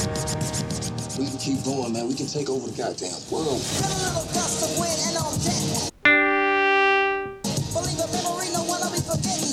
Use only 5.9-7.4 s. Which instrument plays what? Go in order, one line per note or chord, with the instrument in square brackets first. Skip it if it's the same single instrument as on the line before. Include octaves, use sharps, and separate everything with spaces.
[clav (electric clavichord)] D4 [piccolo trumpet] G4